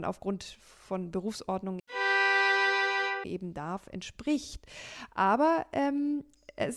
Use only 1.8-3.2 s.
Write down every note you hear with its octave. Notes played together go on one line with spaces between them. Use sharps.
G4 B4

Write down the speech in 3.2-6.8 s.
eben darf, entspricht. Aber ähm, es